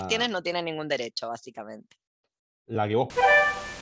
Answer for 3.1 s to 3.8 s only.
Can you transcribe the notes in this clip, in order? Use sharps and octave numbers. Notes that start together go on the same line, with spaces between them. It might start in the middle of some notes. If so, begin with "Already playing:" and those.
B4
G5
D5